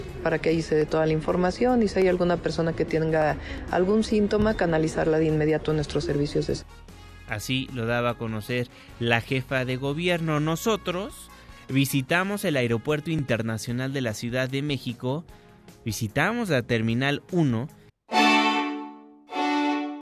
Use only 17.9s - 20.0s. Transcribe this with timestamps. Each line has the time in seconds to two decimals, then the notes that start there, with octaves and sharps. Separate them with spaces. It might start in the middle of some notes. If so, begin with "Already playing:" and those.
18.13 A3 D4 F#4 A4 F#5 A5
19.30 D4 F#4 A4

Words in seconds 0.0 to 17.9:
para que ahí se dé toda la información y si hay alguna persona que tenga algún síntoma, canalizarla de inmediato a nuestros servicios de Así lo daba a conocer la jefa de gobierno. Nosotros visitamos el Aeropuerto Internacional de la Ciudad de México, visitamos la Terminal 1